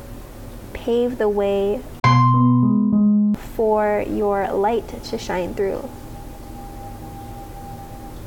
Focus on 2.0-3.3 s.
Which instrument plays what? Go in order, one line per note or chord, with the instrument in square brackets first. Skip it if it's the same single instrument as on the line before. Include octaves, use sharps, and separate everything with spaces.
[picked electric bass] B2 [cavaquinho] C6
[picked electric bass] B3
G#3
G#3